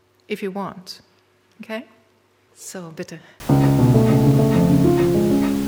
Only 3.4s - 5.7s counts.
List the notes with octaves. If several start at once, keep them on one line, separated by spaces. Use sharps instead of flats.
C#2
C#2
B2
A3
C#2
C#3
A3
F2
C#3
F4
F3
G#3
C#4